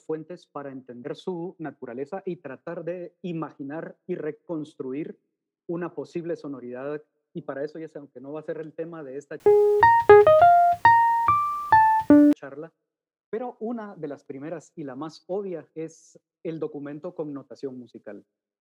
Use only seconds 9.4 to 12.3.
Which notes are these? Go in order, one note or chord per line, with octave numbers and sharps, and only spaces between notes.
G#4
A#5
G#4
D#5
F5
A#5
D6
A5
D4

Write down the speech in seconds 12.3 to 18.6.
charla, pero una de las primeras y la más obvia es el documento con notación musical.